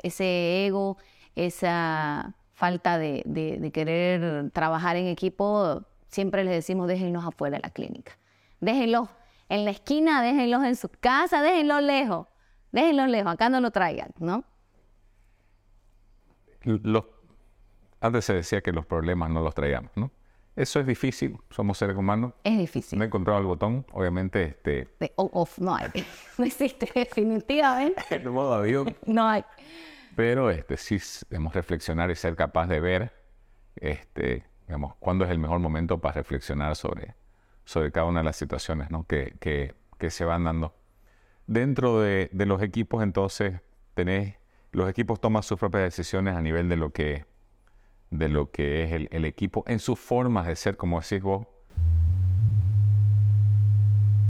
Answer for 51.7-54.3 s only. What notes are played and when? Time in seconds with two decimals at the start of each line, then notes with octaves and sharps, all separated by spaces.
51.77 E2
52.08 F#2
52.39 A2
52.48 G#2
52.59 F#2
52.68 G#2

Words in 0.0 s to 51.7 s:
Ese ego, esa falta de, querer trabajar en equipo, siempre les decimos déjenlos afuera de la clínica. Déjenlos en la esquina, déjenlos en su casa, déjenlos lejos. Déjenlos lejos, acá no lo traigan, ¿no? antes se decía que los problemas no los traíamos, ¿no? Eso es difícil, somos seres humanos. Es difícil. No he encontrado el botón, obviamente. Este... De off, no hay. No existe, definitivamente. el modo avión. No hay. Pero este, sí debemos reflexionar y ser capaz de ver este, digamos, cuándo es el mejor momento para reflexionar sobre, sobre cada una de las situaciones ¿no? que, que, que, se van dando. Dentro de, de, los equipos, entonces, tenés, los equipos toman sus propias decisiones a nivel de lo que de lo que es el, equipo en sus formas de ser, como decís vos,